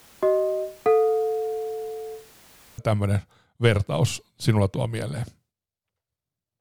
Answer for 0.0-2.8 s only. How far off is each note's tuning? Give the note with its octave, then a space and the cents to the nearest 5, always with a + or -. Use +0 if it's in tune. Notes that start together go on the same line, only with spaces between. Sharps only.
F#4 +40 D#5 +0
A4 +0 F5 +40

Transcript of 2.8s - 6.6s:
tämmöinen vertaus sinulla tuo mieleen?